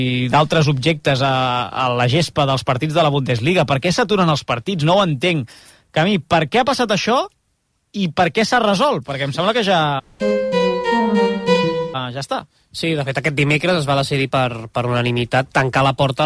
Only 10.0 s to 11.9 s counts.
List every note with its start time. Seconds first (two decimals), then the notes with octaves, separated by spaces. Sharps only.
10.21 G#3 C5
10.53 F#3 B4
10.84 A#4
10.92 A#3
11.00 A3
11.08 G#3
11.15 G3 A#4
11.47 F#3 B4
11.63 E3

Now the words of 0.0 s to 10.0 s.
d'altres objectes a, a la gespa dels partits de la Bundesliga? Per què s'aturen els partits? No ho entenc. Camí, per què ha passat això i per què s'ha resolt? Perquè em sembla que ja,